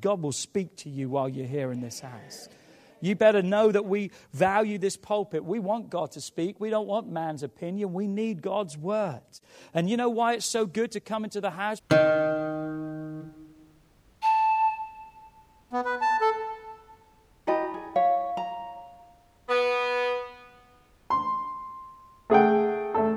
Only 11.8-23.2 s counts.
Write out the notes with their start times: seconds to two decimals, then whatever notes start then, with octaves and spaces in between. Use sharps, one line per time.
11.91 D#3
14.23 A5
15.73 B3
15.85 B4
16.01 A5
16.21 A4
17.47 E4 F#4 G4 D#5 A5 B5
17.74 G#4
17.96 C#5 F5
18.37 A#5
19.48 B3
21.10 C6
22.30 A3 G#4 F#5 G5
22.94 A3 A4